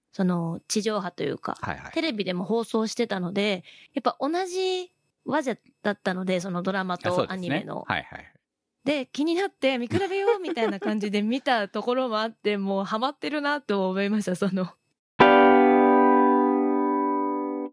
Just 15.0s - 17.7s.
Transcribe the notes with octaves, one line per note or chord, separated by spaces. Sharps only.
B3 D4 G4 D5 F5